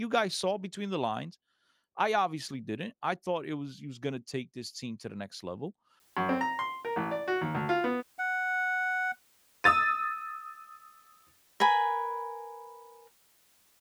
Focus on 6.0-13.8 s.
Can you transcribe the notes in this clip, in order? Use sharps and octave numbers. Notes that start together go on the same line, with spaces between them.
F#2
C4
A#5
C6
A#4
A1
D5
F#4
D#2
D2
F4
B3
F#5
D#6 E6 A6 D#7
A#4 B4 G#5 B5